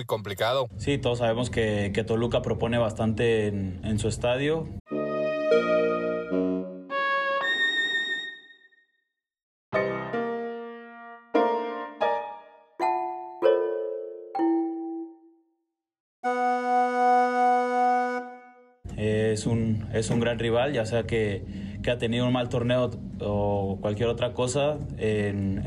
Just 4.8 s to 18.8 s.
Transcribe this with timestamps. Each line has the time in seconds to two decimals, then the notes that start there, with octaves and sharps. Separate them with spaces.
4.91 D2 D#5
5.51 A#1 A#4
6.31 F#2
6.92 C#5
7.44 A#6
9.72 C2 E3 C5 D#5 A6 C#7
10.13 A#3
11.34 A3 A#3 D4 A#4 C5 F5
12.01 A#4 D5 D#5 G#5 A#5
12.80 F4 E5 F#5 A5
13.42 F4 A4 A#4 C5 C#5 D#5
14.35 E4 G5
16.24 B3 F#5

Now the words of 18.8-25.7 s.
es un, es un gran rival, ya sea que, que ha tenido un mal torneo o cualquier otra cosa, en,